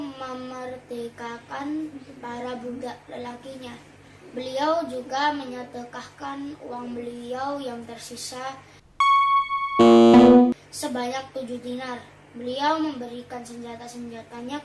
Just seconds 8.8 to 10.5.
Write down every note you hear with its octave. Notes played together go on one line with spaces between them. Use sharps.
C#6
A#2
B3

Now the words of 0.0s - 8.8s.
memerdekakan para budak lelakinya. Beliau juga menyedekahkan uang beliau yang tersisa